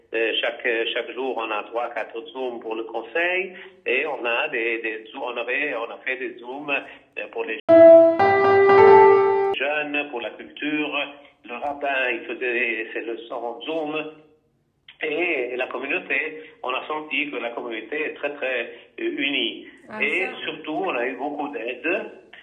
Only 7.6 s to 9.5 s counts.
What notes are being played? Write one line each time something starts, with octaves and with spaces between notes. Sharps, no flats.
E4
G4
G4
G4
A4
G4